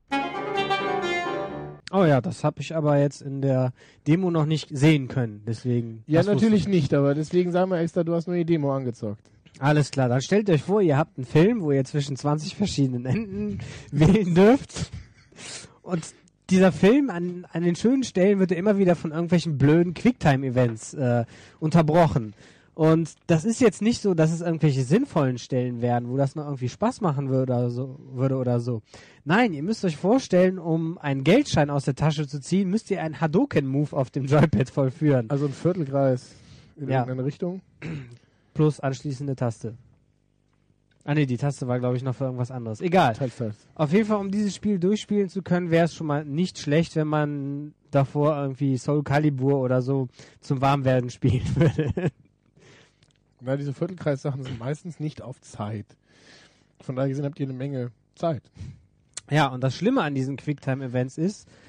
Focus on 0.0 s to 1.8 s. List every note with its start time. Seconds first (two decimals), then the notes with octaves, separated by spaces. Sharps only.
0.10 D2 C#4
0.21 F4
0.33 C#3 E3 G3 G4
0.44 G#4
0.55 D2 G4
0.70 G4
0.78 C#3 E3 G3
0.86 F#4
1.01 D2 F4
1.24 C#3 E3 G3
1.46 D2